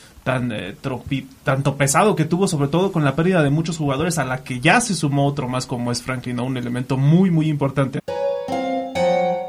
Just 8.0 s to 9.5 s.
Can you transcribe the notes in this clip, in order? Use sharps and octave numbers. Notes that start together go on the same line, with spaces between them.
B4 C#5 G#5 A#5
C4 F5
F3 F#3 C#5 F#5 G5